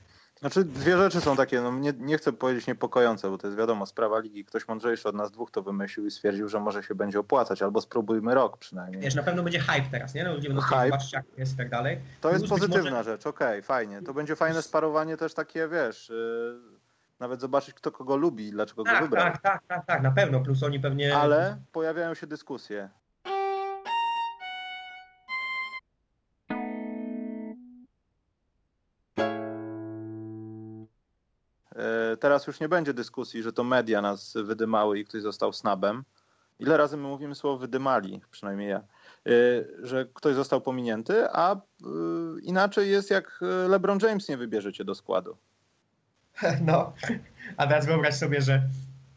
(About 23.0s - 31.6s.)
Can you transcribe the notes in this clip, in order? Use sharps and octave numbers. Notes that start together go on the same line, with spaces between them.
G4
A#5
F#5
C6
A3 B3 D#4
A2 E4 G#4 C#5 E5 F5